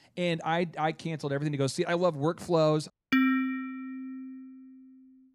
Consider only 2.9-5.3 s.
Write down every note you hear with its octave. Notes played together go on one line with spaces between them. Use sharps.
C4 D7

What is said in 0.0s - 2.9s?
And I I canceled everything to go see it. I love workflows.